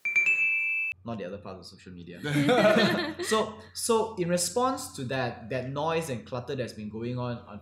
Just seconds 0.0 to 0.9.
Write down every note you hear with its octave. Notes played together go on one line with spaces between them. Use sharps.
D7
D7
E7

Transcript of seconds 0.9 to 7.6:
not the other parts of social media. so so in response to that that noise and clutter that's been going on on